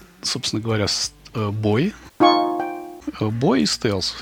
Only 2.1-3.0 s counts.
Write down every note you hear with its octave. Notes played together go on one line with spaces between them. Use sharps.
D#4 F4 G#5 C#6
G5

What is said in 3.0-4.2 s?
э, бой и стелс.